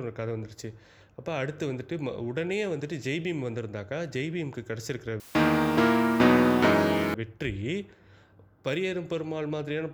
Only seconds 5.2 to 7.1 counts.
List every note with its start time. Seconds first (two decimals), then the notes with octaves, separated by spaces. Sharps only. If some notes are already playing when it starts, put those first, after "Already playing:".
5.35 E2 D#3 A#3 D#4
5.77 A#2 A#3 E4 A#4
6.20 E2 B2 F#3 B3 D#4
6.62 F#2 E3 G#3 D#4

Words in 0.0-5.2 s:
ஒரு கதை வந்துருச்சு. அப்போ அடுத்து வந்துட்டு ம- உடனே வந்துட்டு ஜெய்பீம் வந்திருந்தாக்கா ஜெய்பீமுக்கு கிடச்சிருக்கிற